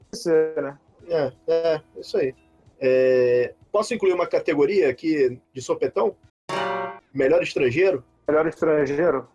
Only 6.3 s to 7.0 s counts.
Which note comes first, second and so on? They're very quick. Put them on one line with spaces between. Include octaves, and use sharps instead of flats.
F#3 G3 A#2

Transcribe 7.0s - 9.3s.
Melhor estrangeiro? Melhor estrangeiro?